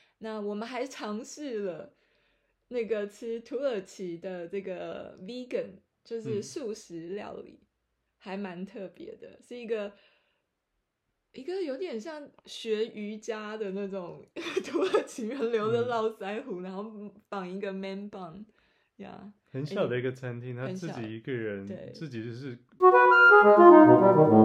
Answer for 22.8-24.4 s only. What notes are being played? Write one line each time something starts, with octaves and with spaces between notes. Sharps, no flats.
F#4
B4
F6
G#4
G#3
F4
D#4
B2
G3
D#3
A2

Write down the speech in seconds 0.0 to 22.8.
那我们还尝试了 那个吃土耳其的这个 Vegan，就是素食料理，嗯、还蛮特别的，是一个。一个有点像学瑜伽的那种土耳其人留着络腮胡，嗯，然后 绑一个 man bun，呀，很小的一个餐厅，欸，他自己一个人，自己就是